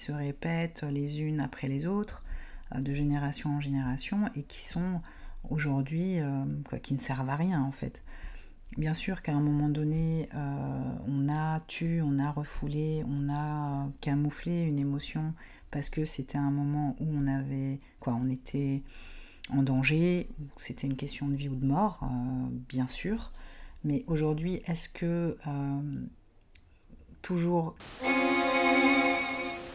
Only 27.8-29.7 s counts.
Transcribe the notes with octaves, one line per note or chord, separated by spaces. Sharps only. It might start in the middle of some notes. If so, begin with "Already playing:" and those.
C4 C#4 F4 D#6 C#7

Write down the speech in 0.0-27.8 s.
se répètent les unes après les autres, euh, de génération en génération et qui sont aujourd'hui, euh, qui ne servent à rien en fait. Bien sûr qu'à un moment donné, euh, on a tué, on a refoulé, on a camouflé une émotion parce que c'était un moment où on avait, quoi, on était en danger, c'était une question de vie ou de mort, bien sûr. Mais aujourd'hui, est-ce que toujours